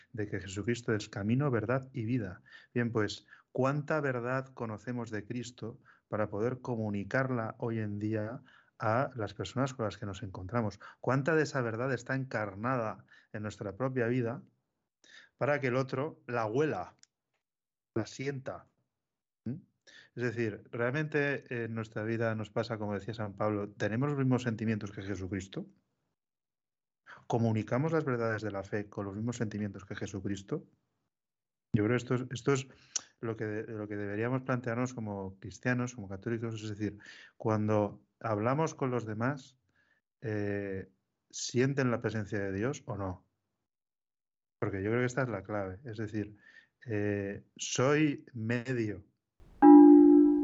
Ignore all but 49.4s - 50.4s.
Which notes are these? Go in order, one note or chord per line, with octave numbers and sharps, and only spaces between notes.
D4 F4